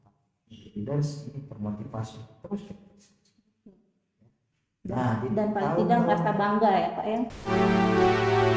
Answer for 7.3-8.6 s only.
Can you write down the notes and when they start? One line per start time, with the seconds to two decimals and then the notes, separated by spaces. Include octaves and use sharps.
7.44 A2 F#3 A3 G4
7.94 F#4